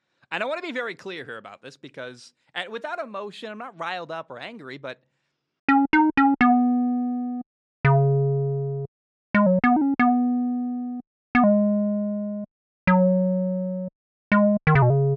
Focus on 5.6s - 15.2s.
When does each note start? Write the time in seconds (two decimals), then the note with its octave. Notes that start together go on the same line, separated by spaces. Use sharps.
5.69 C#4
5.93 D#4
6.17 C#4
6.41 B3
7.85 C#3
9.34 G#3
9.46 F#3
9.64 B3
9.76 D#4
9.81 C#4
9.99 B3
11.35 B3
11.44 G#3
12.87 F#3
14.32 G#3
14.67 D#3
14.75 C#3
14.82 B2
14.90 C#3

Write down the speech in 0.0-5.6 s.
And I want to be very clear here about this because, without emotion, I'm not riled up or angry, but